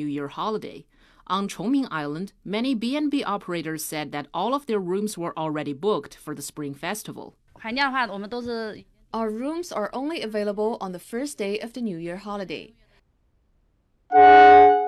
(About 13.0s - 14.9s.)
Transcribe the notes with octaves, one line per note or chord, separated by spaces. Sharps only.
D4 G#4 F#5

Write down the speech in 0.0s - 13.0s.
Year holiday. On Chongming Island, many B&B operators said that all of their rooms were already booked for the Spring Festival. Our rooms are only available on the first day of the New Year holiday.